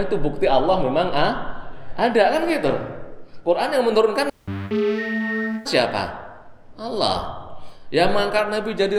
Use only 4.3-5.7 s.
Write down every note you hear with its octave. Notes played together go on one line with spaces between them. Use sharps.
G2
A3 G#4
A#6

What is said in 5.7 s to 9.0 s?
siapa? Allah. Yang mengangkat Nabi jadi